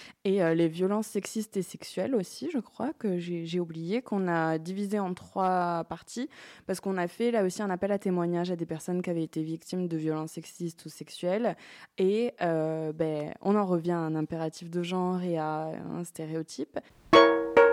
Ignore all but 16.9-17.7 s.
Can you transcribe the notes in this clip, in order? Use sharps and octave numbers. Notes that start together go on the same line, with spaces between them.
E4 A#4 C#5 C#6
A#4 C#5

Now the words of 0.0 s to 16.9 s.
Et euh, les violences sexistes et sexuelles aussi, je crois que j'ai oublié qu'on a divisé en trois parties parce qu'on a fait là aussi un appel à témoignage à des personnes qui avaient été victimes de violences sexistes ou sexuelles. Et euh, ben, on en revient à un impératif de genre et à un stéréotype,